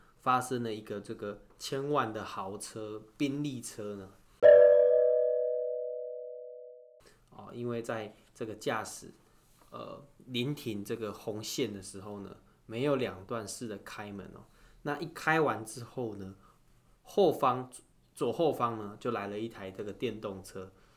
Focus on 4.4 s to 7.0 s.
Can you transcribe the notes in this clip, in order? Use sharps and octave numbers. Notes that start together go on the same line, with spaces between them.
B4 D5 D#5